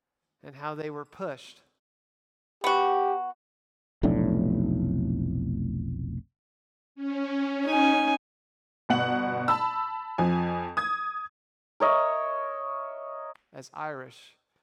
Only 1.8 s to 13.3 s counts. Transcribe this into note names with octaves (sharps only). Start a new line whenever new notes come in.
B3 F#4 G4
F1 B1 A2 D4
C#4
D#4 G#5
G1 B2 F#5 F#7
A5 B5 E6
F2 F3 G#5
D#6 G#6
A#4 C#5 D#5 E5